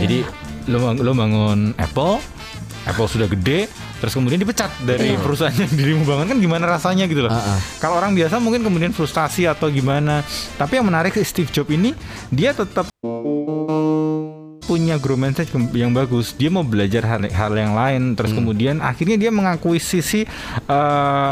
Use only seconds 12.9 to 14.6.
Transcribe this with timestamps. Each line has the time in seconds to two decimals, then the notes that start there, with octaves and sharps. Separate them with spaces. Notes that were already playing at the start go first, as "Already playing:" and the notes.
13.03 A#2
13.24 D3
13.47 D#3
13.68 D#3